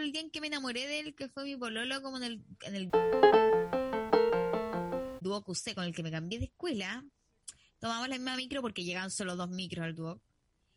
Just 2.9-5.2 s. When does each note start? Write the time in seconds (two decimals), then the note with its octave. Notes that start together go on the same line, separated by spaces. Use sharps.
2.93 F3 A4
3.13 C4
3.23 G#4
3.32 A3 A4
3.53 F3
3.73 C4
3.93 A3
4.13 A3 A#4
4.32 F3
4.53 A3
4.73 F3
4.92 C4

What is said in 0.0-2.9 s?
el día en que me enamoré de él, que fue mi pololo, como en el, en el